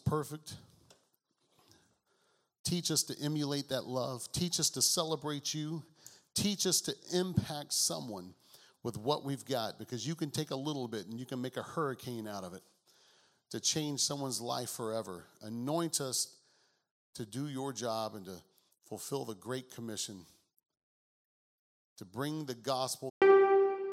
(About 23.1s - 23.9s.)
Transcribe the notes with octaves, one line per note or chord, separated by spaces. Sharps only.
G4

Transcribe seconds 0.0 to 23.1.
perfect. Teach us to emulate that love. Teach us to celebrate you. Teach us to impact someone with what we've got because you can take a little bit and you can make a hurricane out of it to change someone's life forever. Anoint us to do your job and to fulfill the Great Commission to bring the gospel,